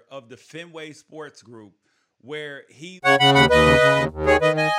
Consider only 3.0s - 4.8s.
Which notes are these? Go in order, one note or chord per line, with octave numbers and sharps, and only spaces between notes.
C#3 C#5 F#5
C#3 F#5 B5
D#2 F#5 B5
D#2 B4 D#5
C#3
C#3
D#2
D#2
D#3 G#4 C#5
D#3 B4 D#5
D#5 G#5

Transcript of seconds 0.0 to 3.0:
of the Fenway Sports Group, where he